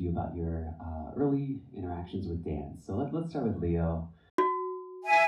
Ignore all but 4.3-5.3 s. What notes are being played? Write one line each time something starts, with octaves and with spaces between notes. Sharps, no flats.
F#4
E5 G#5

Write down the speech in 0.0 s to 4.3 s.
you about your uh, early interactions with dance. So let, let's start with Leo.